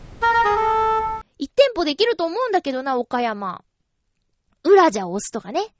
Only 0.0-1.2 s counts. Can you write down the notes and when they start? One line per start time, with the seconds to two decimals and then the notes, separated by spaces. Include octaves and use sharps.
0.22 A#4
0.34 A#4
0.45 G#4
0.56 A4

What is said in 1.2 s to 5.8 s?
一店舗できると思うんだけどな、岡山。ウラジャ押すとかね。